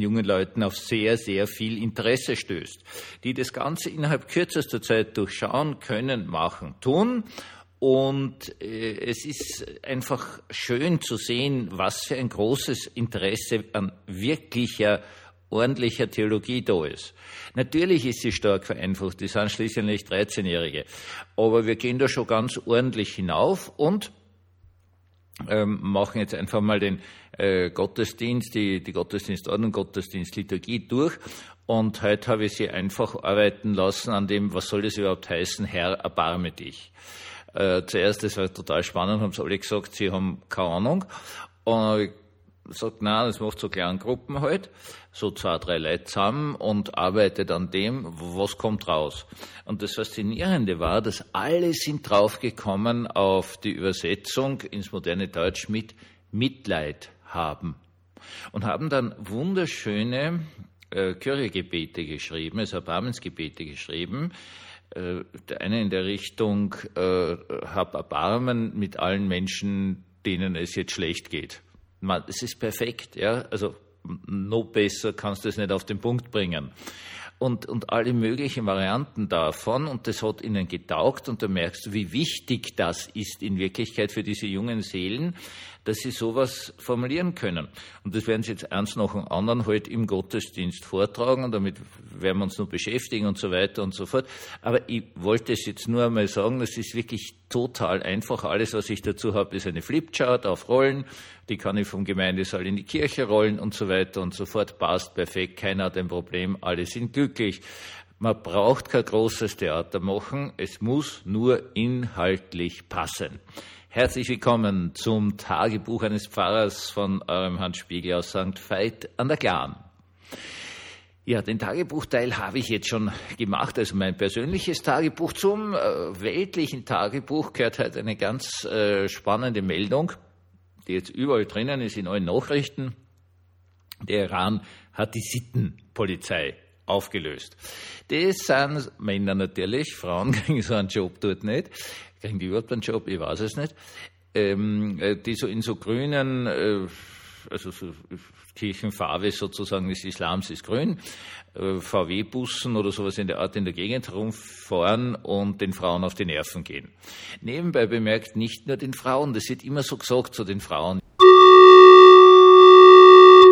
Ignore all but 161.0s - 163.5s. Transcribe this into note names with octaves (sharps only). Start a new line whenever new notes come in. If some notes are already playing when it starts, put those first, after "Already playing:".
F#4 D6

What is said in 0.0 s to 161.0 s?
jungen Leuten auf sehr, sehr viel Interesse stößt, die das Ganze innerhalb kürzester Zeit durchschauen können, machen, tun. Und äh, es ist einfach schön zu sehen, was für ein großes Interesse an wirklicher, ordentlicher Theologie da ist. Natürlich ist sie stark vereinfacht, die sind schließlich 13-Jährige. Aber wir gehen da schon ganz ordentlich hinauf und ähm, machen jetzt einfach mal den äh, Gottesdienst, die, die Gottesdienstordnung, Gottesdienstliturgie durch. Und heute habe ich sie einfach arbeiten lassen an dem, was soll das überhaupt heißen, Herr, erbarme dich. Äh, zuerst, das war total spannend, haben sie alle gesagt, sie haben keine Ahnung. Und sagt, na, das macht so kleine Gruppen halt, so zwei, drei Leute zusammen und arbeitet an dem, was kommt raus. Und das Faszinierende war, dass alle sind draufgekommen auf die Übersetzung ins moderne Deutsch mit Mitleid haben. Und haben dann wunderschöne äh, Kyrie-Gebete geschrieben, also Erbarmensgebete geschrieben, äh, der eine in der Richtung, äh, hab Erbarmen mit allen Menschen, denen es jetzt schlecht geht man, es ist perfekt, ja, also noch besser kannst du es nicht auf den Punkt bringen. Und, und alle möglichen Varianten davon, und das hat ihnen getaugt, und da merkst du, wie wichtig das ist in Wirklichkeit für diese jungen Seelen, dass sie sowas formulieren können. Und das werden sie jetzt eins nach dem anderen halt im Gottesdienst vortragen und damit werden wir uns noch beschäftigen und so weiter und so fort. Aber ich wollte es jetzt nur einmal sagen, das ist wirklich total einfach. Alles, was ich dazu habe, ist eine Flipchart auf Rollen. Die kann ich vom Gemeindesaal in die Kirche rollen und so weiter und so fort. Passt perfekt. Keiner hat ein Problem. Alle sind glücklich. Man braucht kein großes Theater machen. Es muss nur inhaltlich passen. Herzlich willkommen zum Tagebuch eines Pfarrers von eurem Hans Spiegel aus St. Veit an der Glan. Ja, den Tagebuchteil habe ich jetzt schon gemacht, also mein persönliches Tagebuch. Zum äh, weltlichen Tagebuch gehört halt eine ganz äh, spannende Meldung, die jetzt überall drinnen ist in allen Nachrichten. Der Iran hat die Sittenpolizei aufgelöst. Das sind Männer natürlich, Frauen kriegen so einen Job dort nicht. Kriegen die überhaupt einen Job? Ich weiß es nicht. Ähm, äh, die so in so grünen, äh, also so Kirchenfarbe sozusagen des Islams ist grün, äh, VW-Bussen oder sowas in der Art in der Gegend herumfahren und den Frauen auf die Nerven gehen. Nebenbei bemerkt, nicht nur den Frauen, das wird immer so gesagt zu den Frauen,